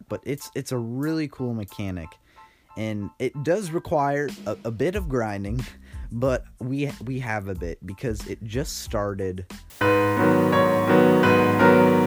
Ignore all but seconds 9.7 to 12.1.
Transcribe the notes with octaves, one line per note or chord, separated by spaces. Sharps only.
G#2 B4
D#3 F#3 B3
G#2 C#5
D#3 F#3 B3
G#2 B4
D#3 F#3 B3 A#4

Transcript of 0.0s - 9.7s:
But it's it's a really cool mechanic, and it does require a, a bit of grinding, but we we have a bit because it just started.